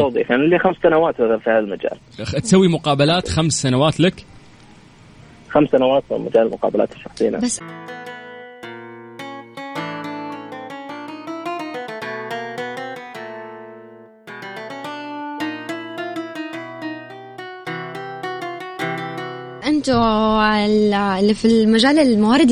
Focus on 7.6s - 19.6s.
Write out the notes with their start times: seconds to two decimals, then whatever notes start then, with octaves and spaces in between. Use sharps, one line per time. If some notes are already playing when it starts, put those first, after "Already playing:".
Already playing: A2 E3
7.68 B3
7.88 B3
8.06 B3
8.63 A#2
9.19 C#4
9.57 C#4
9.75 A2 E3 D4
10.04 D4
10.32 C#4
10.52 C4
10.70 C#4
10.89 A#2 D4
11.08 D#4
11.27 E4
11.46 F4
11.59 D#4
11.74 B3
11.88 A3
12.02 B2 A3
12.31 A#3
12.58 B3
12.77 C4
12.96 B3
13.15 A#2 A3
14.27 B2 G#3
14.42 G3
14.56 A3
14.70 C#4
14.84 D4
15.40 A#2 D#4
15.69 E4
15.98 F4
16.16 E4
16.35 D#4
16.53 B2 E4
16.82 D#4
17.10 G4
17.38 F#4
17.67 C3 E3 F#4
17.95 G4
18.23 F#4
18.42 F4
18.60 F#4
18.79 C3 E3 G4
18.98 G4
19.18 F#4